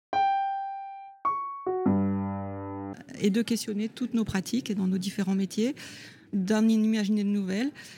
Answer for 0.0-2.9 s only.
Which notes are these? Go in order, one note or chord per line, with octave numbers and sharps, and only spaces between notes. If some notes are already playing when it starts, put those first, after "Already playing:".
G5
C#6
F#4
G2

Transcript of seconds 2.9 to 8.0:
et de questionner toutes nos pratiques et dans nos différents métiers, d'en imaginer de nouvelles,